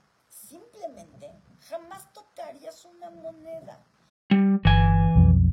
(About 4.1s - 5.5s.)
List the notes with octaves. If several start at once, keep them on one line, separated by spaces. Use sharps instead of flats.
G3
G1 E3 G#5
B1 F2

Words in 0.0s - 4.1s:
simplemente jamás tocarías una moneda.